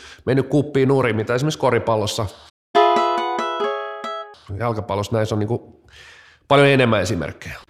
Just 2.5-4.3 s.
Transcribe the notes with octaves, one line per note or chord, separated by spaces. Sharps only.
F4 G#4 B4 E5
E5
F#5
E5
G#4 C#5
E5